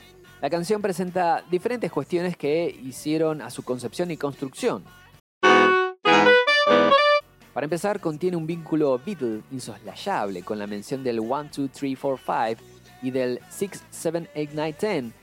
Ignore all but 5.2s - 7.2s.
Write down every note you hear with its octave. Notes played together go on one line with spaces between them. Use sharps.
G#2 E3 B3 F#4
G#2 E3 B3 G#4
B4
D5
G#2 E3 B3 D5
C#5
D5